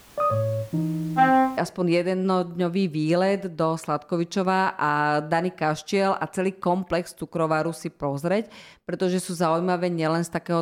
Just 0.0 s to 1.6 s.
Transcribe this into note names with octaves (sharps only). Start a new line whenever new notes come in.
D5 D#6
A2 C#5
E3 D#4
C4